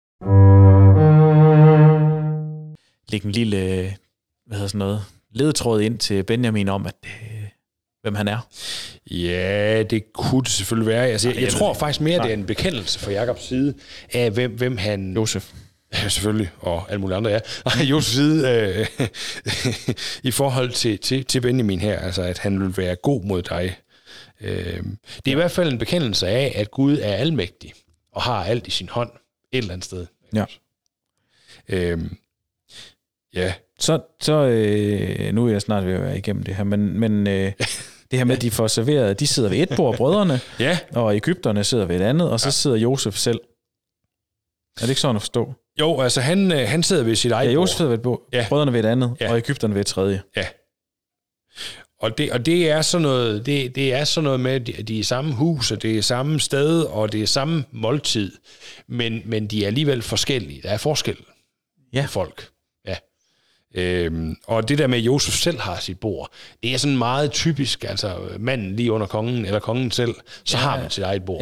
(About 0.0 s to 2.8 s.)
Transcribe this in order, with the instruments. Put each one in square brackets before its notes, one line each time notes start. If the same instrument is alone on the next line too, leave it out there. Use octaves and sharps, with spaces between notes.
[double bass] G2
D#3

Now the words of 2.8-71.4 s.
lægge en lille, hvad hedder sådan noget, ledetråd ind til Benjamin om, at, øh, hvem han er. Ja, det kunne det selvfølgelig være. Altså, jeg, jeg tror faktisk mere, det er en bekendelse fra Jakobs side af, hvem, hvem han... Josef. Ja, selvfølgelig, og alle mulige andre, ja. Og Josefs side øh, i forhold til, til, til Benjamin her, altså at han vil være god mod dig. Øh, det er i hvert fald en bekendelse af, at Gud er almægtig og har alt i sin hånd et eller andet sted. Ja. Øh, ja, Så, så øh, nu er jeg snart ved at være igennem det her, men, men øh, det her med, at de får serveret, de sidder ved et bord, brødrene, ja, og Ægypterne sidder ved et andet, og så sidder Josef selv. Er det ikke sådan at forstå? Jo, altså han, øh, han sidder ved sit eget Ja. Josef sidder ved et bord, Ja. brødrene ved et andet, Ja. og Ægypterne ved et tredje. Ja. Og det, og det er sådan noget, det, det er sådan noget med, at de, de er samme hus, og det er samme sted, og det er samme måltid, men, men de er alligevel forskellige. Der er forskel Ja. folk. Ja. Øhm, og det der med, at Josef selv har sit bord, det er sådan meget typisk, altså manden lige under kongen, eller kongen selv, så ja. har man sit eget bord.